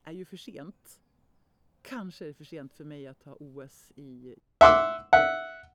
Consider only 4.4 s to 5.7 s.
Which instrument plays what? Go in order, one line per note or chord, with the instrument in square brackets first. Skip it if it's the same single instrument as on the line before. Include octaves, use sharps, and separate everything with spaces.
[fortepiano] E5 F#5 C6 D6 E6
E5 F#5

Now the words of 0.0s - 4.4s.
är ju för sent. Kanske är det för sent för mig att ta OS i